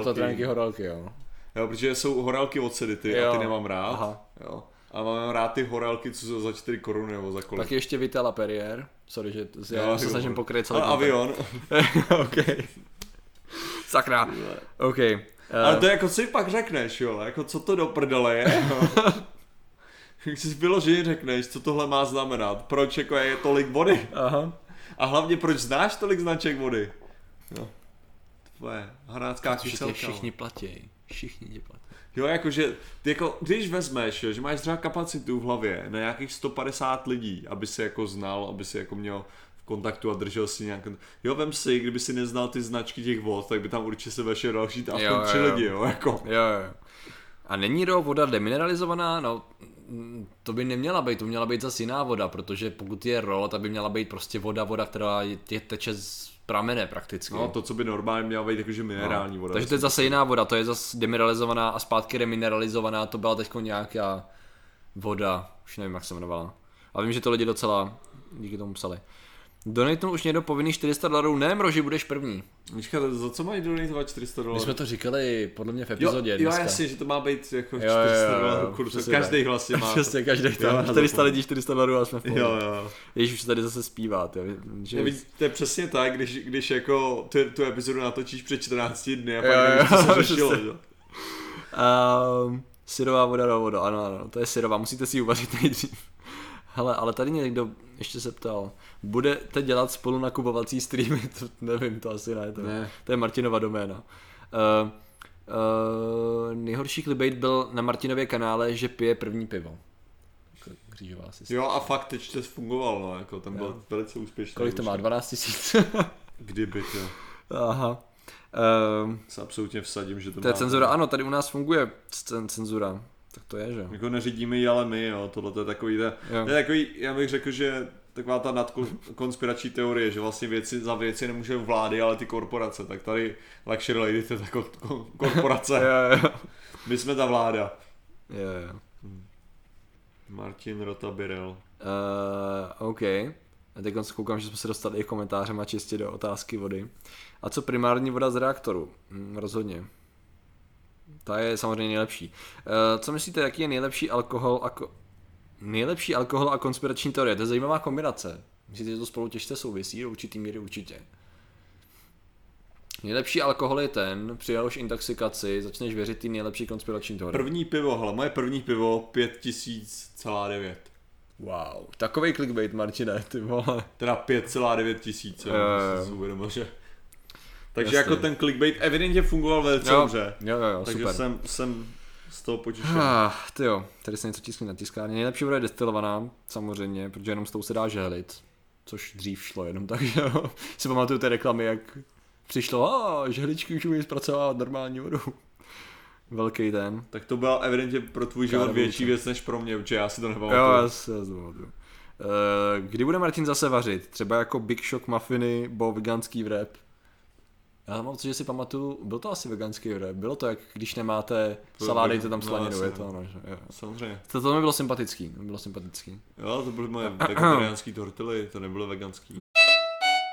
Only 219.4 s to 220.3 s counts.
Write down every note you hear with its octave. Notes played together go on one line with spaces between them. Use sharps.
E5
F#5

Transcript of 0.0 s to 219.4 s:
Tatranky horálky, jo. Jo, protože jsou horálky od Sedity a Jo. ty nemám rád. Aha. Jo. A mám rád ty horálky, co jsou za 4 koruny nebo za kolik. Tak ještě Vitela Perrier. Sorry, že já Jo, se snažím pokryt celý A avion. OK. Sakra. OK. Ale Uh, to je jako si pak řekneš, jo, jako co to do prdele je. Jak si vyloženě řekneš, co tohle má znamenat, proč jako je tolik vody. aha. A hlavně proč znáš tolik značek vody. Jo. Tvoje hrácká Všichni, kyselka. všichni platí. Všichni tě platí. Jo, jakože, ty jako, když vezmeš, jo, že máš třeba kapacitu v hlavě na nějakých 150 lidí, aby si jako znal, aby si jako měl v kontaktu a držel si nějak... Jo, vem si, kdyby si neznal ty značky těch vod, tak by tam určitě se vešel další Jo, jo, tři jo. lidi, jo, jako. Jo, jo. A není do voda demineralizovaná? No, to by neměla být, to měla být zase jiná voda, protože pokud je ro, tak by měla být prostě voda, voda, která je, je teče z pramene prakticky. No, to, co by normálně měla být jakože minerální voda. Takže to je zase jiná voda, to je zase demineralizovaná a zpátky remineralizovaná, to byla teď nějaká voda, už nevím, jak se jmenovala. Ale vím, že to lidi docela díky tomu psali. Donatnul už někdo povinný 400 dolarů, ne mroži, budeš první. Počkat, za co mají donatovat 400 My dolarů? jsme to říkali podle mě v Jo, epizodě jo, dneska. jasně, že to má být jako Jo, 400 jo, jo, dolarů jo, kurz. Každý tak. vlastně má. Přesně, každý Jo, já 400 zapomněl. lidí, 400 dolarů a jsme v pohodě. Jo, jo. Ježíš, už se tady zase zpívá, jo. Že... Je, vidíš, to je přesně tak, když, když jako tu, tu epizodu natočíš před 14 dny a Jo, pak nevíš, co jo, se řešilo. jo. Um, syrová voda do voda, ano, ano, to je syrová, musíte si ji uvařit nejdřív. Hele, ale tady někdo ještě se ptal, budete dělat spolu nakupovací streamy? To nevím, to asi ne, to, Ne. to je Martinova doména. Uh, uh, nejhorší clickbait byl na Martinově kanále, že pije první pivo. Jako Křížová asi. Jo a fakt teď to fungoval, no, jako ten byl velice úspěšný. Kolik to má? už. 12 tisíc? Kdyby to. Aha. Um, Se absolutně vsadím, že to to je má. cenzura, ano, tady u nás funguje cen- cenzura. Tak to je, že? Jako neřídíme ji, ale my, jo, tohle to je takový, to, to je takový, já bych řekl, že taková ta nadkonspirační teorie, že vlastně věci, za věci nemůže vlády, ale ty korporace, tak tady Luxury Lady to je ta ko- ko- korporace, Jo, jo. my jsme ta vláda. Jo, jo. Martin Rotabirel. Uh, OK. A teď koukám, že jsme se dostali i komentářem čistě do otázky vody. A co primární voda z reaktoru? Mm, rozhodně. Ta je samozřejmě nejlepší. Uh, co myslíte, jaký je nejlepší alkohol a ko- nejlepší alkohol a konspirační teorie? To je zajímavá kombinace. Myslíte, že to spolu těžce souvisí? Do určitý míry určitě. Nejlepší alkohol je ten, při jehož intoxikaci začneš věřit ty nejlepší konspirační teorie. První pivo, hele, moje první pivo 5000,9. Wow, takový clickbait, Martine, ty vole. Teda 5,9 tisíc, jo, Jo, jo, jsem uvědomil, že... Takže Jasně. jako ten clickbait evidentně fungoval velice Jo, dobře. jo, jo, jo Takže super. jsem, jsem z toho potěšen. Ah, ty jo, tady se něco tiskne na tiskárně. Nejlepší voda je destilovaná, samozřejmě, protože jenom s tou se dá žehlit. Což dřív šlo jenom tak, že jo. Si pamatuju ty reklamy, jak přišlo, a žehličky už umí zpracovávat normální vodu. Velký ten. Tak to byla evidentně pro tvůj život větší věc než pro mě, protože já si to Jo, nepamatuju. já si já si to. Eh, Kdy bude Martin zase vařit? Třeba jako Big Shock muffiny, bo veganský wrap. Já mám pocit, že si pamatuju, byl to asi veganský wrap. Bylo to jak když nemáte To salát, vegan- dejte tam no, slaninu, jasně, je to no. ono, že jo. Samozřejmě. To, to mi bylo sympatický, to mi bylo sympatický. Jo, to byly moje vegetariánský tortily, to nebylo veganský.